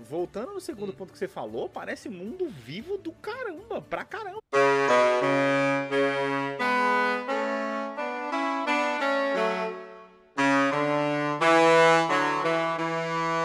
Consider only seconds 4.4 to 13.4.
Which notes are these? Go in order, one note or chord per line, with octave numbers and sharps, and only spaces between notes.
C#3
B2
C#3
C#3
G#3 B3
A3 C#4
B3 D4
C#4 E4
B3 D4
A3 C#4
F#3 A3
C#3
D3
E3
D3 F#3
E3
E3